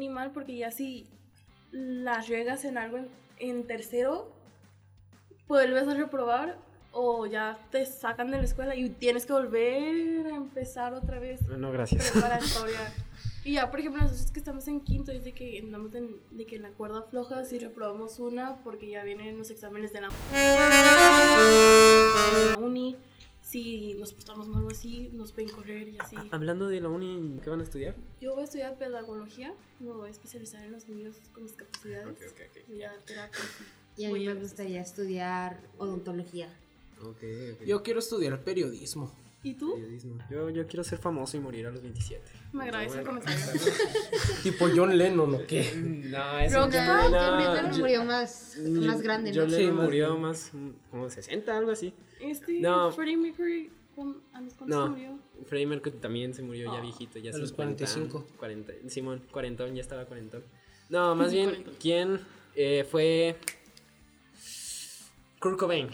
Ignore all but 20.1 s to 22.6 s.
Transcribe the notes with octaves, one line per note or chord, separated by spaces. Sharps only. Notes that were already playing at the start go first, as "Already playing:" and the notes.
C#4
D4
C#4
D4
F4
D4
A3
G#3
A3